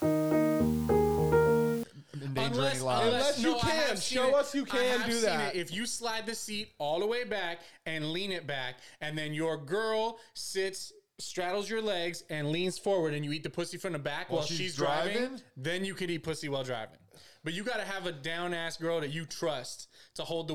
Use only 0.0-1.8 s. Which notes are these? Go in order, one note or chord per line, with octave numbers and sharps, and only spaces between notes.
D#3 D#4
A#3 D#4
D#2
D#2 G#4
D#3
A#4
A#3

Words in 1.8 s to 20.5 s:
endanger any lives. Unless you I can. have seen Show it. us you I can have do seen that. it. If you slide the seat all the way back and lean it back, and then your girl sits, straddles your legs, and leans forward, and you eat the pussy from the back while, she's she's, driving, driving? then you can eat pussy while driving. But you got to have a down ass girl that you trust to hold the